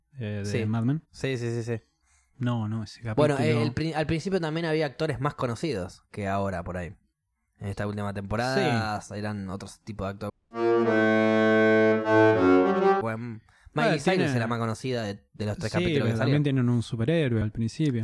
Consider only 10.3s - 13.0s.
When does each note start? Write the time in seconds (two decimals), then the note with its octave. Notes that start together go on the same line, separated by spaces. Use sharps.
10.53 A#2 A#3
10.75 A#3
10.83 A2 A3
12.03 A2 A3
12.32 F#2 F#3
12.63 G3
12.71 F#3
12.78 G3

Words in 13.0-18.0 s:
Bueno, Miley Ah, tiene- Cyrus era más conocida de, de los tres sí, capítulos pero que también salieron. tienen un superhéroe al principio.